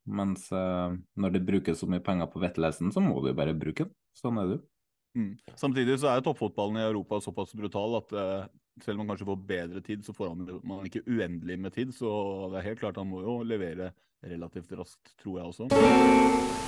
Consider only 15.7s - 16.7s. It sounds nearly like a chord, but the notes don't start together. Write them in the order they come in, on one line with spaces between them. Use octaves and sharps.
C#4 A4 A#3 C4 F#4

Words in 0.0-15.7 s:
Mens uh, når det brukes så mye penger på vettlesen, så må du bare bruke den. Sånn er det jo. Mm. Samtidig så er toppfotballen i Europa såpass brutal at uh, selv om han kanskje får bedre tid, så får han man ikke uendelig med tid. Så det er helt klart han må jo levere relativt raskt, tror jeg også.